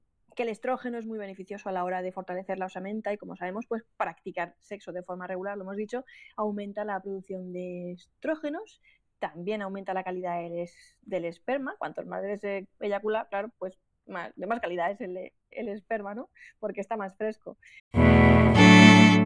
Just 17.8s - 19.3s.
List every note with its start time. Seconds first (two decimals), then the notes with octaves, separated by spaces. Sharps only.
17.94 E2 B2 A3
18.52 A2 F#3 A3 D4 A4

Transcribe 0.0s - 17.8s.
que el estrógeno es muy beneficioso a la hora de fortalecer la osamenta y como sabemos, pues practicar sexo de forma regular, lo hemos dicho, aumenta la producción de estrógenos, también aumenta la calidad del, esperma, cuanto más se eyacula, claro, pues de más calidad es el, el esperma, ¿no? Porque está más fresco.